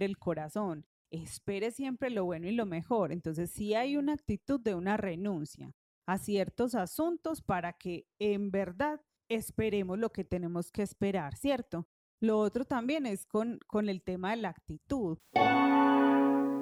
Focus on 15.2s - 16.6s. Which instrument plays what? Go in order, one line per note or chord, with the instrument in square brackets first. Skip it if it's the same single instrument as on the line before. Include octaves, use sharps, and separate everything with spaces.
[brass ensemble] C#3 B3 [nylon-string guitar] F#5 [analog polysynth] A5 C#6 F#6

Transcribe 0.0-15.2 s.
el corazón. Espere siempre lo bueno y lo mejor. Entonces, sí hay una actitud de una renuncia a ciertos asuntos para que en verdad esperemos lo que tenemos que esperar, ¿cierto? Lo otro también es con, con el tema de la actitud.